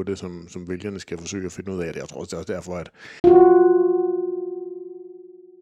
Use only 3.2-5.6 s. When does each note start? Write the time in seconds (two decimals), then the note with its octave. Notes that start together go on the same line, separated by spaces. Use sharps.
3.24 F4 F#4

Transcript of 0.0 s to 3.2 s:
det, som, som vælgerne skal forsøge at finde ud af. Det. Jeg tror også, det er også derfor, at,